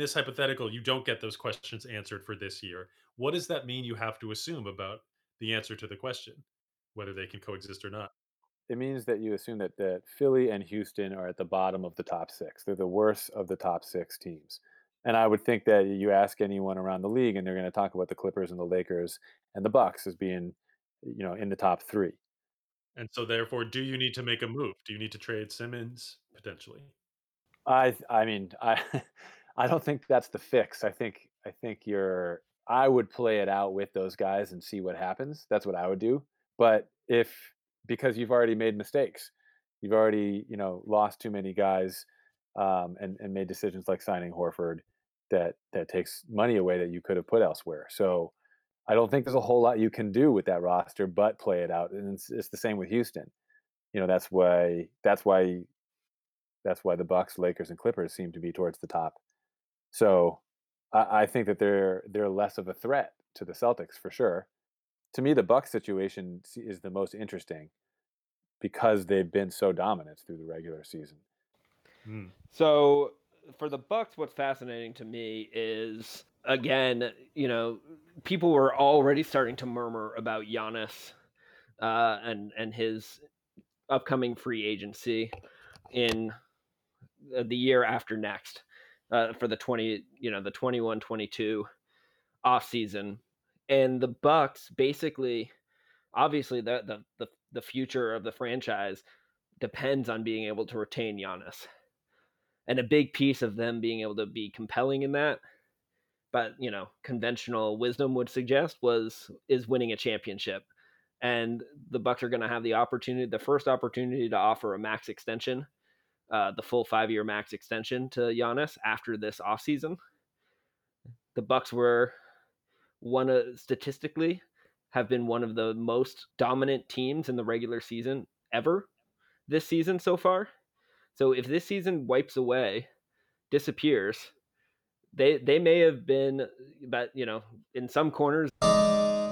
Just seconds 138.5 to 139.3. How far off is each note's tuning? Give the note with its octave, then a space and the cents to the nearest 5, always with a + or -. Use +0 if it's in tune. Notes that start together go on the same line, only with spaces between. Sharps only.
G#3 +0 D#4 +0 D5 +0